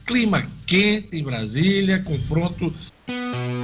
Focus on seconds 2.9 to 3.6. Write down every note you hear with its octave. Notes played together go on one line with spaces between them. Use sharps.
B3
B2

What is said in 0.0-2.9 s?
Clima quente em Brasília, confronto